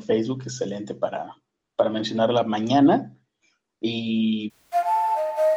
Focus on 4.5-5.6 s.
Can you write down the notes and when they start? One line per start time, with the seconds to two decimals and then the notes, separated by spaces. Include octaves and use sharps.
4.73 F5
4.85 A5
5.16 D#5
5.35 D#5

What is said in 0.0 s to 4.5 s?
Facebook, excelente para, para mencionarla mañana. Y